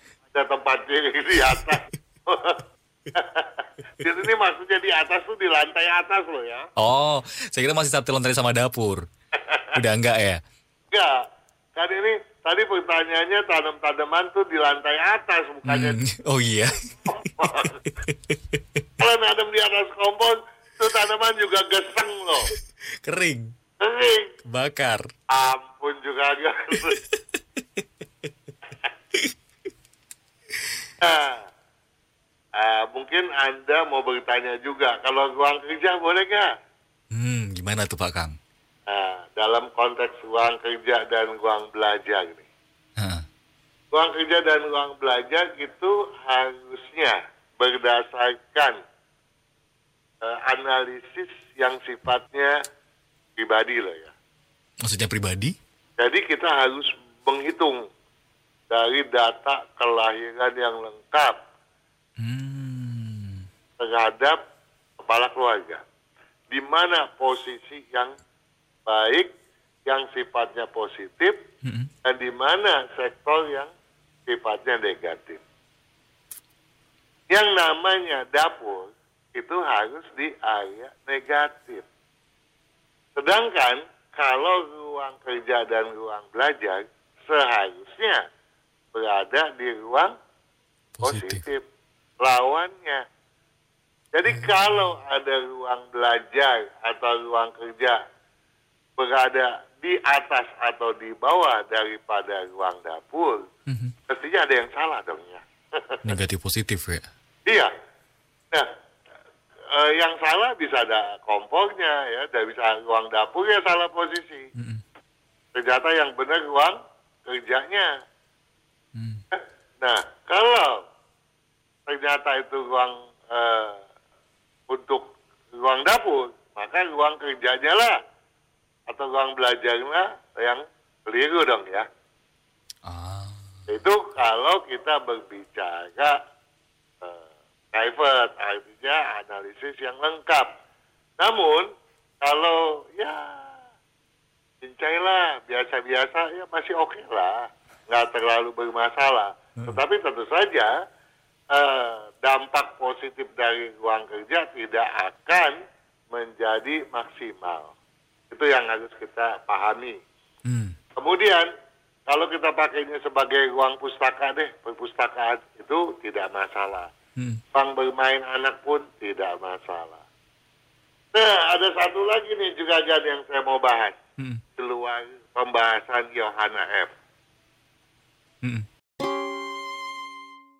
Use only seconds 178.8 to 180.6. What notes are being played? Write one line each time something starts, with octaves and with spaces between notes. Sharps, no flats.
C#4 G4 C6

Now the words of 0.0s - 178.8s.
ada tempat piring di atas? Jadi ini maksudnya di atas tuh di lantai atas loh ya. Oh, saya kira masih satu lantai sama dapur. Udah enggak ya? Enggak, kan ini tadi pertanyaannya tanam-tanaman tuh di lantai atas bukannya Hmm, Oh iya. kalau nanam di atas kompos tuh tanaman juga geseng loh. Kering. Kering. Bakar. Ampun juga agak. nah, ah, mungkin Anda mau bertanya juga, kalau ruang kerja boleh nggak? Hmm, gimana tuh Pak Kang? Nah, dalam konteks ruang kerja dan ruang belajar nih. Hah. Ruang kerja dan ruang belajar itu harusnya berdasarkan eh, analisis yang sifatnya pribadi loh ya. Maksudnya pribadi? Jadi kita harus menghitung dari data kelahiran yang lengkap Hmm. terhadap kepala keluarga. Di mana posisi yang baik, yang sifatnya positif, Mm-mm. dan di mana sektor yang sifatnya negatif. Yang namanya dapur itu harus di area negatif. Sedangkan kalau ruang kerja dan ruang belajar seharusnya berada di ruang Positif. positif. Lawannya. Jadi kalau ada ruang belajar atau ruang kerja berada di atas atau di bawah daripada ruang dapur, Mhm. mestinya ada yang salah dong ya. Negatif positif ya? iya. Nah, eh, yang salah bisa ada kompornya ya, dan bisa ruang dapur ya salah posisi. Mm-mm. Ternyata yang benar ruang kerjanya. Hmm. Nah, kalau ternyata itu ruang eh, untuk ruang dapur, maka ruang kerjanya lah atau ruang belajarnya yang keliru dong ya. Ah. Itu kalau kita berbicara eh, private, artinya analisis yang lengkap. Namun, kalau ya cincailah biasa-biasa ya masih oke lah, nggak terlalu bermasalah. Tetapi tentu saja eh, dampak positif dari ruang kerja tidak akan menjadi maksimal. Itu yang harus kita pahami. Hmm. Kemudian kalau kita pakainya sebagai ruang pustaka deh, perpustakaan itu tidak masalah. Hmm. Ruang bermain anak pun tidak masalah. Nah, ada satu lagi nih juga Gan yang saya mau bahas. Hmm. Keluar pembahasan Yohana F. Hmm.